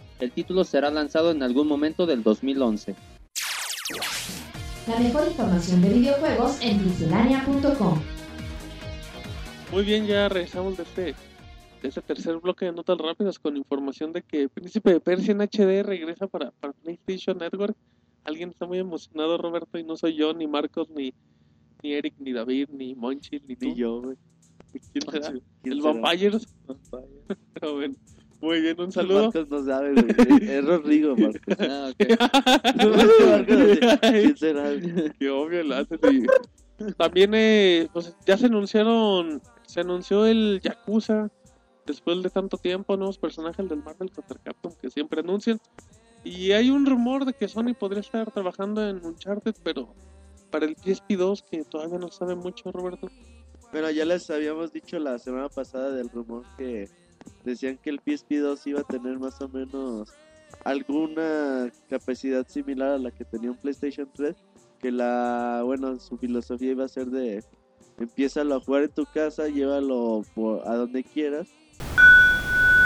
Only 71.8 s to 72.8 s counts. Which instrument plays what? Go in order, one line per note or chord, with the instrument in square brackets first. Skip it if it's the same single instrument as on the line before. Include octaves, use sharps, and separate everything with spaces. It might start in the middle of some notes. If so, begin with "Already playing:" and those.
[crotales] F#6